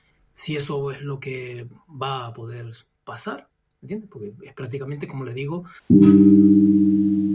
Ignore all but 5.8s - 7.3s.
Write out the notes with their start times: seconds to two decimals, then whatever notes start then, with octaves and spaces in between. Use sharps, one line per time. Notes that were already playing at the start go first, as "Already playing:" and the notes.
5.90 G2 D#3 G3